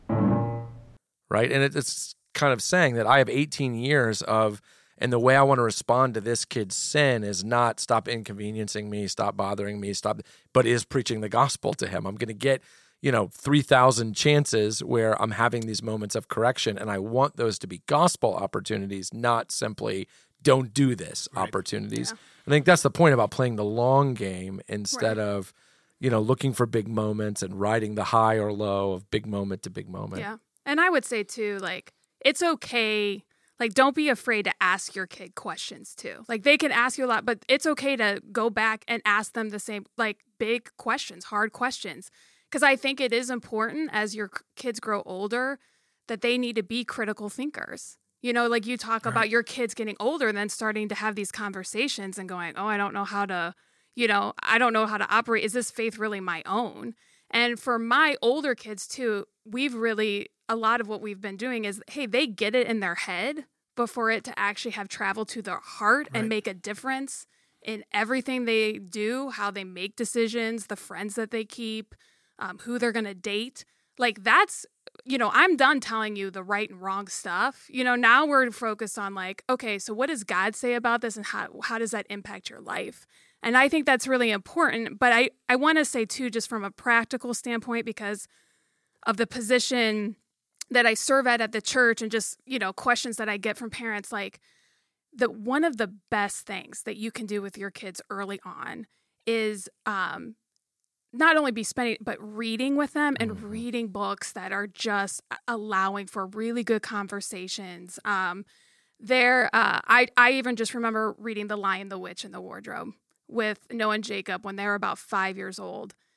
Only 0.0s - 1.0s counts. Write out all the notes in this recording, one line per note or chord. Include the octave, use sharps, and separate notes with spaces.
A2
G2
A#2